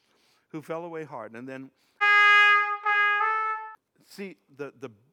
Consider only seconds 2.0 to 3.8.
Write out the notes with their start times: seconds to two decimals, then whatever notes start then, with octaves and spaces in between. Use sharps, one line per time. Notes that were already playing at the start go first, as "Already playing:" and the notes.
Already playing: G#4
2.85 G#4
3.21 A4